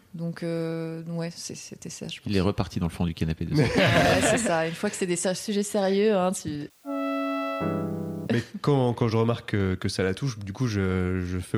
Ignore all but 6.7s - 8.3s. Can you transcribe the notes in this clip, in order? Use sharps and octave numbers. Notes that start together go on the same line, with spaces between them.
C#4 E5
G2 E3 G#3